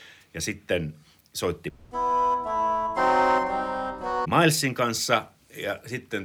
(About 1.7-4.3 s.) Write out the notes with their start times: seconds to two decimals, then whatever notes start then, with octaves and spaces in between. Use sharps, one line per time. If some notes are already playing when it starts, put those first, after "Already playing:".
1.92 B3 E4
2.45 A3 E4
2.96 F#3 C4 D#4 C6
3.48 G3 C4 D#4
4.00 F#3 B3 F#4